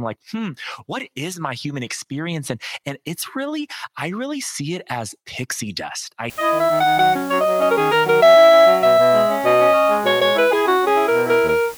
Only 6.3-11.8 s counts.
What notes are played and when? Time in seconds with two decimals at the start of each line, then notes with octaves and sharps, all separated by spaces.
6.38 E4 D#5
6.53 D#3 E5
6.69 D#3
6.79 D#3 F#5
6.98 F#3 F#5
7.15 C#4
7.30 F#3 C#5
7.40 D#5
7.45 F#3
7.60 C#4 D#5
7.69 A#4
7.75 D#3 G#4
7.90 D#3 A#4
8.06 F#3 A#4
8.21 C#4 E5
8.36 E4
8.51 C#4
8.67 F#3
8.82 B2 E5
8.98 B2
9.13 G#3
9.28 C#4
9.43 B2 D#5
9.58 C#4
9.74 C#4
9.88 G#3
10.05 B2 C#5
10.20 G#3 C#5
10.34 E4 B4
10.50 E4 G#4
10.65 C#4 F#4
10.81 C#4
10.86 G#4
10.95 E4
11.06 A#4
11.11 B2
11.26 E4 A#4
11.42 D#2
11.47 A#4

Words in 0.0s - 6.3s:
like hmm what is my human experience? And and it's really i really see it as pixie dust. I